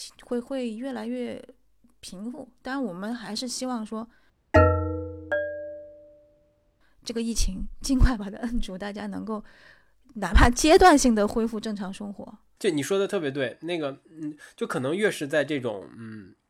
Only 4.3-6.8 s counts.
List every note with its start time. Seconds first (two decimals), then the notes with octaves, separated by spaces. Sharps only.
4.54 F2 D#4 A#4 B4 D#5 A#6
5.32 D5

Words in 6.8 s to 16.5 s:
这个疫情尽快把它摁住，大家能够哪怕阶段性的恢复正常生活。就你说的特别对，那个嗯，就可能越是在这种嗯。